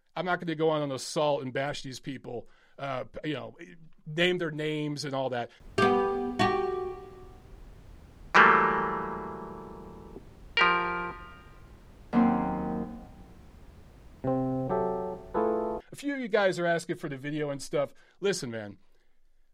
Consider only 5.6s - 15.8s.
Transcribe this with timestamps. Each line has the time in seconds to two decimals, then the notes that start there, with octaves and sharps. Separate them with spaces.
5.78 B3 G4
6.39 F#4 G4
8.35 E3 F#3 G3 A3 A#3
10.57 F3 G4 A#4
12.13 D#2 F#3 A#3 C4 C#4 C6
14.24 C3 C4
14.70 F#3 G4 A4 E5
15.34 A3 E4 F4 G#4 A4 B4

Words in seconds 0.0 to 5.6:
I'm not going to go on an assault and bash these people, uh, you know, name their names and all that.